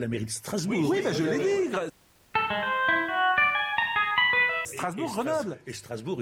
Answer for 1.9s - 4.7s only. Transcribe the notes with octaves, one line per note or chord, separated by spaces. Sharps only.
A4
G#3
C5
E4
F#4
D5
G#5
A#5
G#4
B5
B4
E5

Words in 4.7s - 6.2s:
Strasbourg, et Stras- Grenoble. Et Strasbourg